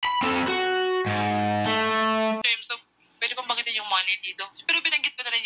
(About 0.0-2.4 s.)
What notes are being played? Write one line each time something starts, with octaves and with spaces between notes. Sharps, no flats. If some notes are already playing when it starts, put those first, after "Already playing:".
B5
C4 A4
F#4
G#2
A3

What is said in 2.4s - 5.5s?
terms of, pwede bang banggitin yung money dito? Pero binanggit ko na rin